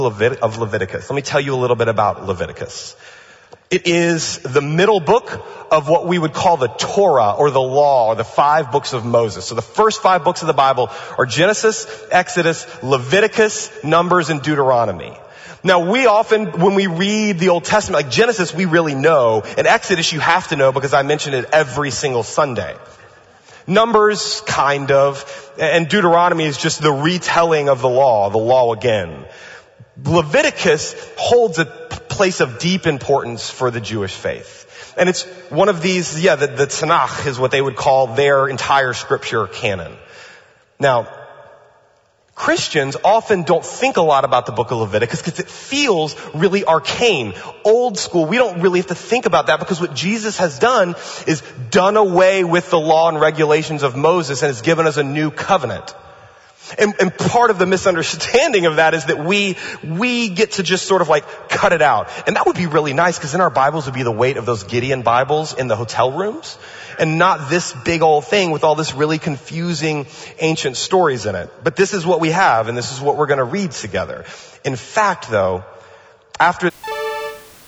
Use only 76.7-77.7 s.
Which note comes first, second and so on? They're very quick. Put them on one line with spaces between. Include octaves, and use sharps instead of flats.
A5 A4 D5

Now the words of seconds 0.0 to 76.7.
of, Levit- of Leviticus. Let me tell you a little bit about Leviticus. It is the middle book of what we would call the Torah or the law or the five books of Moses. So the first five books of the Bible are Genesis, Exodus, Leviticus, Numbers, and Deuteronomy. Now we often, when we read the Old Testament, like Genesis, we really know, and Exodus you have to know because I mention it every single Sunday. Numbers, kind of, and Deuteronomy is just the retelling of the law, the law again. Leviticus holds a place of deep importance for the Jewish faith. And it's one of these, yeah, the, the Tanakh is what they would call their entire scripture canon. Now, Christians often don't think a lot about the book of Leviticus because it feels really arcane, old school. We don't really have to think about that because what Jesus has done is done away with the law and regulations of Moses and has given us a new covenant. And, and, part of the misunderstanding of that is that we, we get to just sort of like cut it out. And that would be really nice because then our Bibles would be the weight of those Gideon Bibles in the hotel rooms and not this big old thing with all this really confusing ancient stories in it. But this is what we have and this is what we're going to read together. In fact though, after